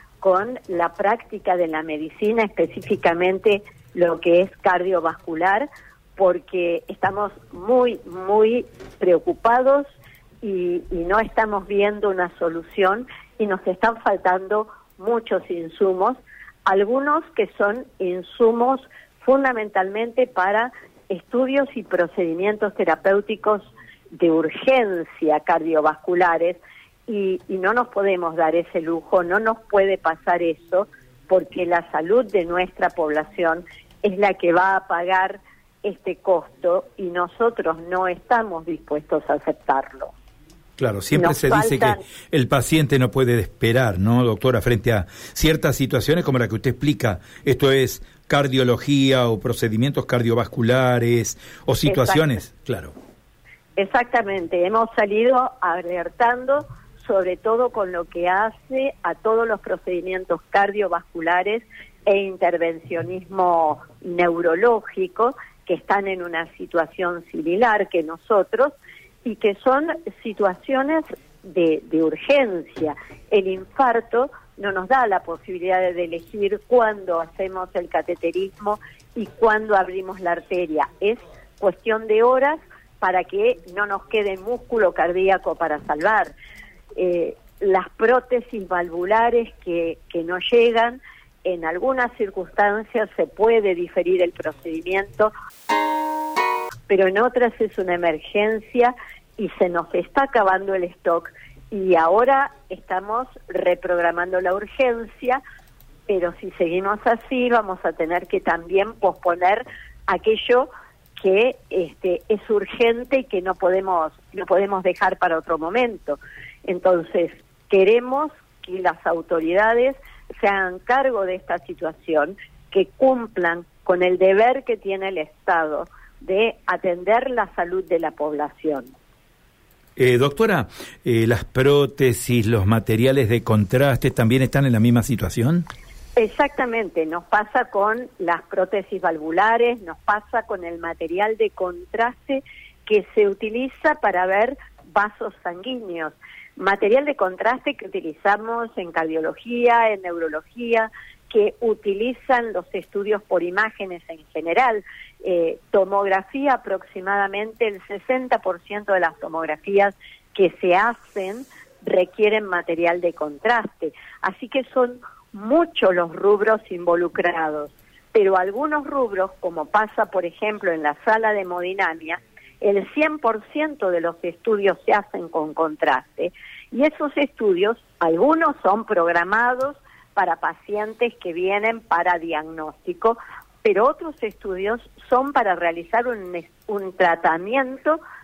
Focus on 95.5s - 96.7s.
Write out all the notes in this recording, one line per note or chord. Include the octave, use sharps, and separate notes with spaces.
D#4 G#4 C#5 A#5 C6
F#4 A#4 D#5 B5 C#6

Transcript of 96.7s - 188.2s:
pero en otras es una emergencia y se nos está acabando el stock y ahora estamos reprogramando la urgencia, pero si seguimos así vamos a tener que también posponer aquello que este, es urgente y que no podemos no podemos dejar para otro momento. Entonces, queremos que las autoridades se hagan cargo de esta situación, que cumplan con el deber que tiene el Estado de atender la salud de la población. Eh, doctora, eh, ¿las prótesis, los materiales de contraste también están en la misma situación? Exactamente, nos pasa con las prótesis valvulares, nos pasa con el material de contraste que se utiliza para ver vasos sanguíneos. Material de contraste que utilizamos en cardiología, en neurología, que utilizan los estudios por imágenes en general. Eh, tomografía, aproximadamente el 60% de las tomografías que se hacen requieren material de contraste. Así que son muchos los rubros involucrados, pero algunos rubros, como pasa por ejemplo en la sala de hemodinamia, el 100% de los estudios se hacen con contraste y esos estudios, algunos son programados para pacientes que vienen para diagnóstico, pero otros estudios son para realizar un, un tratamiento